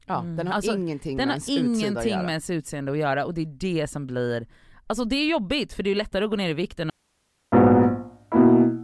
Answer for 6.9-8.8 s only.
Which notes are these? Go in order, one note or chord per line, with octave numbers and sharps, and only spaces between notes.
A#1 G#2 F#3 B3
B2 A#3 E4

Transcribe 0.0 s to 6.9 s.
Ja, Mm. den har Alltså, ingenting Den med har ens att ingenting göra. med ens utseende att göra och det är det som blir, alltså det är jobbigt för det är ju lättare att gå ner i vikt än